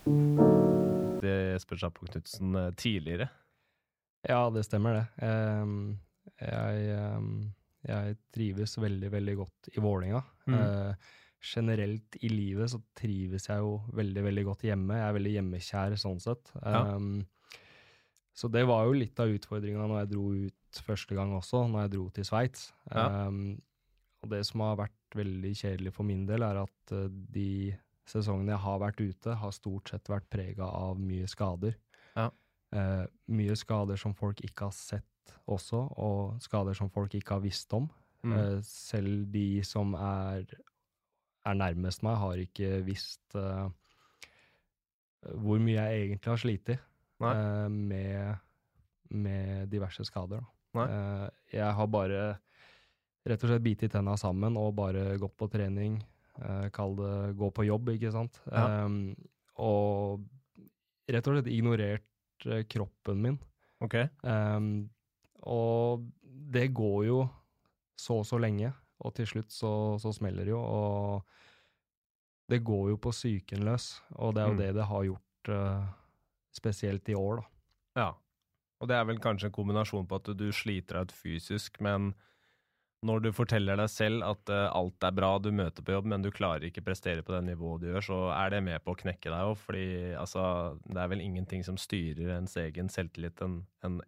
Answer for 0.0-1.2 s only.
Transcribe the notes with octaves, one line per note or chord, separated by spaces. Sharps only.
D3
F#3 A#3 D#4 A4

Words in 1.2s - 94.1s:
til Espen Schapo Knutsen tidligere. Ja, det stemmer det. Jeg, jeg trives veldig, veldig godt i Vålinga. Mm. Eh, generelt i livet så trives jeg jo veldig, veldig godt hjemme. Jeg er veldig hjemmekjær sånn sett. Ja. Så det var jo litt av utfordringa når jeg dro ut første gang også, når jeg dro til Sveits. Ja. Og det som har vært veldig kjedelig for min del, er at uh, de sesongene jeg har vært ute, har stort sett vært prega av mye skader. Ja. Eh, mye skader som folk ikke har sett også, og skader som folk ikke har visst om. Mm. Eh, selv de som er, er nærmest meg, har ikke visst eh, hvor mye jeg egentlig har slitt eh, med, med diverse skader. Eh, jeg har bare rett og slett bitt tenna sammen og bare gått på trening. Eh, kall det gå på jobb, ikke sant. Ja. Eh, og rett og slett ignorert eh, kroppen min. Ok. Um, og det går jo så og så lenge, og til slutt så, så smeller det jo. Og det går jo på psyken løs, og det er jo Mm. det det har gjort uh, spesielt i år, da. Ja. Og det er vel kanskje en kombinasjon på at du sliter deg ut fysisk, men når du forteller deg selv at eh, alt er bra, du møter på jobb, men du klarer ikke prestere på det nivået du gjør, så er det med på å knekke deg òg. Fordi altså, det er vel ingenting som styrer ens egen selvtillit enn en